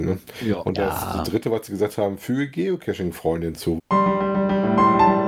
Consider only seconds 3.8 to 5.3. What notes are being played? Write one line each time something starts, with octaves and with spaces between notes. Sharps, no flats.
G3 C6
G3
G3
G3
G3
A2
A2 C6
G3
A5
G3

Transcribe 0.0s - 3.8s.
Ne? Ja. Und Ja. das, das dritte, was sie gesagt haben, füge Geocaching-Freunde hinzu.